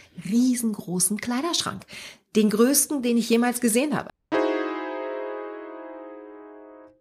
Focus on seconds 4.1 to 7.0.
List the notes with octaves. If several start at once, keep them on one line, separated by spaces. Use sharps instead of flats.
D#4 E4 F#4 G#4 C5